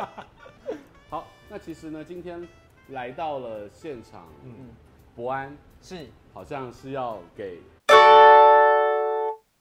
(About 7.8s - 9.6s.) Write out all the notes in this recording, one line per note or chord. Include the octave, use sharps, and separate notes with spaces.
F#4 A4 D5